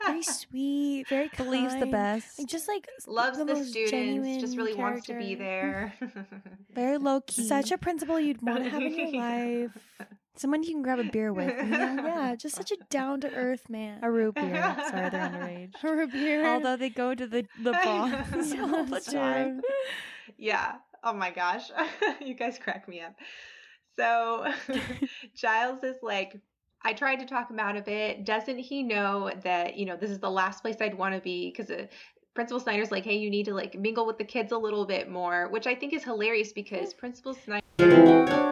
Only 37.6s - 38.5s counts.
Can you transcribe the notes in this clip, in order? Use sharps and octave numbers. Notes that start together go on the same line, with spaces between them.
F3 G#3 F4 C5
E3 C4
F#4 G5
D4 C#5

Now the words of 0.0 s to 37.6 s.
very sweet. Very Believes the best. Like just like Loves the, most students, just really wants to be there. Very low key. Such a principal you'd want to have in your life. Someone you can grab a beer with. You know? Yeah, just such a down to earth man. A root beer. Sorry, they're underage. Or a beer. Although they go to the the bars all the time. yeah. Oh my gosh. you guys crack me up. So Giles is like, I tried to talk him out of it. Doesn't he know that, you know, this is the last place I'd want to be? Because uh, Principal Snyder's like, hey, you need to like mingle with the kids a little bit more, which I think is hilarious because Principal Snyder.